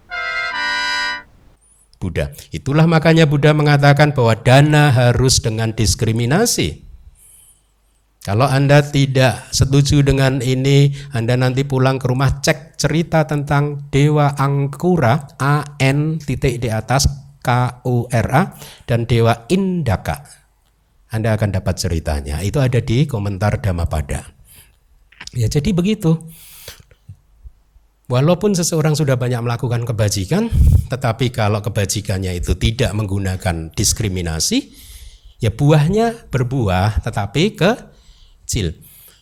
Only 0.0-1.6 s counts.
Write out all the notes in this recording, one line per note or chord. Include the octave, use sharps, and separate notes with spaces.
B4 C5 E5 F5
A#3 D4 A#4 G5 A#5 B5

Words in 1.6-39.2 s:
Buddha. Itulah makanya Buddha mengatakan bahwa dana harus dengan diskriminasi. Kalau Anda tidak setuju dengan ini, Anda nanti pulang ke rumah cek cerita tentang Dewa Angkura, A N titik di atas K U R A dan Dewa Indaka anda akan dapat ceritanya. Itu ada di komentar Dhammapada. Ya, jadi begitu. Walaupun seseorang sudah banyak melakukan kebajikan, tetapi kalau kebajikannya itu tidak menggunakan diskriminasi, ya buahnya berbuah tetapi kecil.